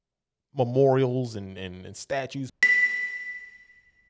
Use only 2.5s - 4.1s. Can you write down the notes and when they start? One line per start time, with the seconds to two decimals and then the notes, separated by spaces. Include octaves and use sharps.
2.63 B6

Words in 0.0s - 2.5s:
memorials and, and, and statues